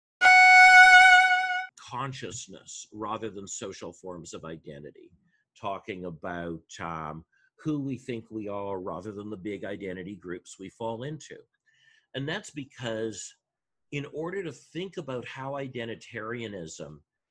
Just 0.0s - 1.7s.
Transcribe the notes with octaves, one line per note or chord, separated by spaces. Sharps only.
F#5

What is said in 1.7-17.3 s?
consciousness rather than social forms of identity, talking about um, who we think we are rather than the big identity groups we fall into. And that's because, in order to think about how identitarianism